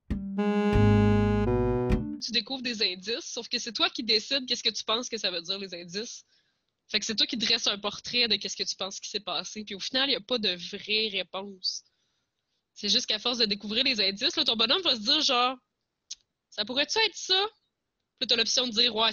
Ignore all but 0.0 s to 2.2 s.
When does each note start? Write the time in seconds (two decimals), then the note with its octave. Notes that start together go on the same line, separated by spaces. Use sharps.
0.10 G3
0.38 G#3
0.73 G#1 A#3
1.46 B2
1.90 A3 D4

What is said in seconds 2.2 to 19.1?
tu découvres des indices, sauf que c'est toi qui décides qu'est-ce que tu penses que ça veut dire les indices. Fait que c'est toi qui dresses un portrait de qu'est-ce que tu penses qui s'est passé. Puis au final, il n'y a pas de vraie réponse. C'est juste qu'à force de découvrir les indices, là, ton bonhomme va se dire genre ça pourrait-tu être ça? Puis t'as l'option de dire ouais,